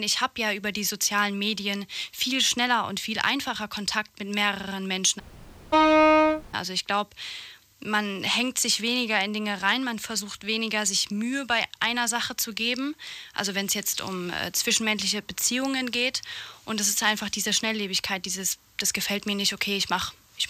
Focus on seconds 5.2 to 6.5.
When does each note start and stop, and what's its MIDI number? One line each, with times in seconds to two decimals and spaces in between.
5.72 6.33 63